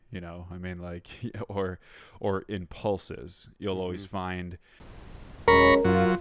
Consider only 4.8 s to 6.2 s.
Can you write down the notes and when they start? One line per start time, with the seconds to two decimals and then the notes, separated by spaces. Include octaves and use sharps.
5.48 D#1 F#3 G#3 C#4 A#4 A#5 B5 C#6
5.84 F#2 F#3 F4